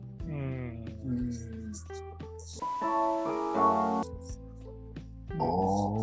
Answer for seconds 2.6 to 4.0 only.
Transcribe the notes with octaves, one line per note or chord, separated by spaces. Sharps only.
B5
E4 C#5 A5 A#5
G#4 A#4 D6
F#2 A3 F#4 F5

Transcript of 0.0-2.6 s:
うんうん